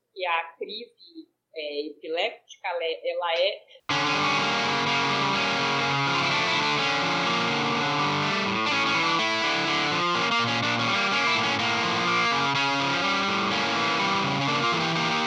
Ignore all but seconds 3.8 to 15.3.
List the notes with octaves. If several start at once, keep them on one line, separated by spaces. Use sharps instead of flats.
D3 C#4
C#4
G3
C#4
A#3
C#3
C#3 A#3
G3
A#3 C#4
C#3
C#3
F3
F4
E4
A3 D4
E4
D3
D4
D3 C#4
F3
A#3
D3
D3
G3
A3
A2
D4
A2 C#4
C#4
E3
D4
A3 E4
D3
D3
F3
A#3 C#4
A#3
A#2
C#4
A#2 D4
C#4
G3
A#3
A#3 C#4
E4
A2
C#4
A2 A#3
F3
A#3
C#3
C#3 C#4
F3
G3
A2
A#3 C#4
E3
G3
C#3
C#4
A#3 D4
F4
E3 A4
G4
A#3 G4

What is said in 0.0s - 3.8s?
e a crise é, epiléptica é, ela é